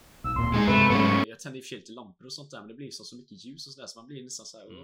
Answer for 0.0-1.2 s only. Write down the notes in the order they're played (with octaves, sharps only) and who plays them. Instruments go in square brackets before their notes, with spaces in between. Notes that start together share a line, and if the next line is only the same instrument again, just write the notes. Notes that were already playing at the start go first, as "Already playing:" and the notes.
[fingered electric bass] B1 [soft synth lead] E6
[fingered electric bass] D1 A#2 [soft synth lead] C6
[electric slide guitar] G#3 D#4 G#4
[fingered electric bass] G2 C3 G#3 [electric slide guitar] A3 [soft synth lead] B4
[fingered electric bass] G#2 F#3 [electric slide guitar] A3 B3 C#4 [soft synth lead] C#6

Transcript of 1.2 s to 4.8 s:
Jag tänder i och för sig lite lampor och sånt där, men det blir så, så mycket ljus och sådär så man blir nästan så här, Mm.